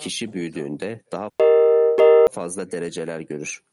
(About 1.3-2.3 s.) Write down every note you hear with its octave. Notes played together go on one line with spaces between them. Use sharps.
G4 A#4 D#5
G4 A#4 D#5